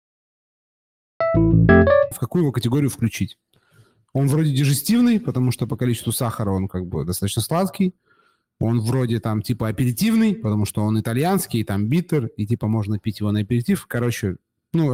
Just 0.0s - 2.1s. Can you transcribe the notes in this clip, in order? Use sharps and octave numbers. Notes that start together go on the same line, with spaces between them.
E5
A1 E4
A1
F2 A3 G4 E5 G#6
C#5 D5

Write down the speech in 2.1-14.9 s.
в какую его категорию включить. Он вроде дижестивный, потому что по количеству сахара он как бы достаточно сладкий. Он вроде там типа аперитивный, потому что он итальянский, там битер, и типа можно пить его на аперитив. Короче, ну,